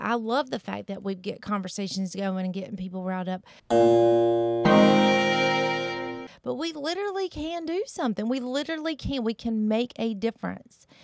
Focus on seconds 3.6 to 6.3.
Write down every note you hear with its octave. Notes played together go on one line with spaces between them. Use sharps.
A#2
D#3 G#3 C4 D#4 A#4